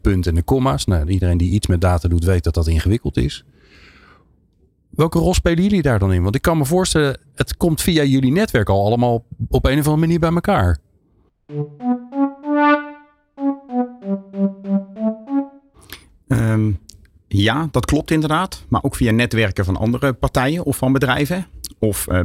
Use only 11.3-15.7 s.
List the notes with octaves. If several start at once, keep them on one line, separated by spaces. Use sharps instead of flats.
D3
B3
C#4
D4
C#4
B3
G3
G3
G3
A3
C#4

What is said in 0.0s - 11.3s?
punten en de comma's? Nou, iedereen die iets met data doet, weet dat dat ingewikkeld is. Welke rol spelen jullie daar dan in? Want ik kan me voorstellen, het komt via jullie netwerk al allemaal op een of andere manier bij elkaar.